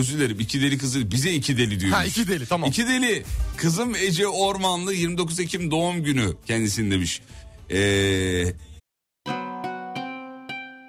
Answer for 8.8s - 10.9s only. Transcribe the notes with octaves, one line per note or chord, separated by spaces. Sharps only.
F#3 B3 C5 B5
F#4
C4 G5
G5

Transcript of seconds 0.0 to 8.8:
özür dilerim iki deli kızı bize iki deli diyor. Ha, iki deli, tamam. İki deli kızım Ece Ormanlı 29 Ekim doğum günü kendisinin demiş. Eee,